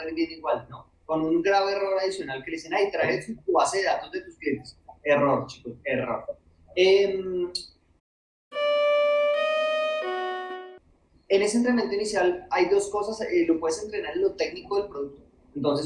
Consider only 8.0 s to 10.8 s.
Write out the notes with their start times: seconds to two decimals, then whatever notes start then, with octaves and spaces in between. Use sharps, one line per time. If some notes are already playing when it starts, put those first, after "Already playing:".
8.54 D5
9.35 D#5
10.04 F#4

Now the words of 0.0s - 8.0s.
a ir bien igual, ¿no? Con un grave error adicional que le dicen, ay, trae tu base de datos de tus clientes. Error, chicos, error. Em,